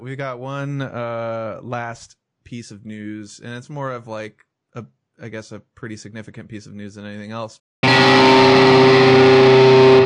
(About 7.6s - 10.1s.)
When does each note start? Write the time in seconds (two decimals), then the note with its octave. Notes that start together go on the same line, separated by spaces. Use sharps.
7.83 C3 C#4